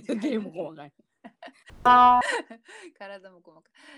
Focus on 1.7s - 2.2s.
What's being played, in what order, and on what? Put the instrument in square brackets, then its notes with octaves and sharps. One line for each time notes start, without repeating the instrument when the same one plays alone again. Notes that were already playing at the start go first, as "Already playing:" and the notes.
[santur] B3